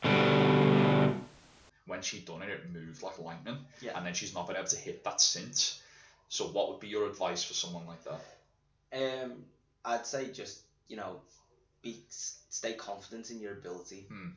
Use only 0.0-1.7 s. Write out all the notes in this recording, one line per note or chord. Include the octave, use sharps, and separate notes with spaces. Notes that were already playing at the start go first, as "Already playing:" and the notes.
B2 D3 G3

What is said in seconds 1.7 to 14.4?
when she'd done it, it moved like lightning Yeah. and then she's not been able to hit that since. So what would be your advice for someone like that? Um, I'd say just you know, be stay confident in your ability. Hmm.